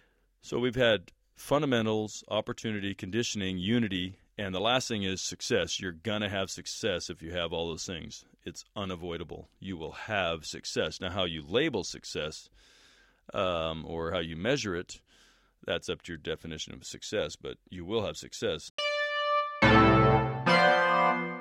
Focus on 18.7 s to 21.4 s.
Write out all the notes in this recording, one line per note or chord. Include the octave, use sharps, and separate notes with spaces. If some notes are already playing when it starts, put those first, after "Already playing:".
D5
C2 A2 A4
F3 B3 C5 D5 C6